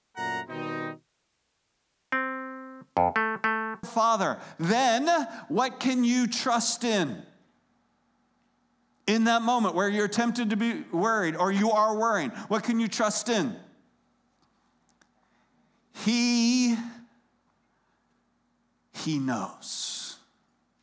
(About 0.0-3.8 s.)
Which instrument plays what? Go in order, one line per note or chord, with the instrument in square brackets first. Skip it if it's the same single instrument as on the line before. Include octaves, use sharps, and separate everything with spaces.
[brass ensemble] F#2 A#2 A3 F#5 A#5
B2 D#3 G3 C4 D#4
[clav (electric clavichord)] C4
F2
A3
A3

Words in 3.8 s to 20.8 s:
Father, then what can you trust in? In that moment where you're tempted to be worried or you are worrying? What can you trust in? He he knows